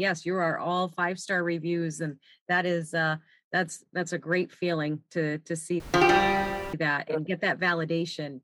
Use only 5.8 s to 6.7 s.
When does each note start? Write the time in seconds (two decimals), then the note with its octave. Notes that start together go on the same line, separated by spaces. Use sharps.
5.94 F3
6.01 G4
6.09 G3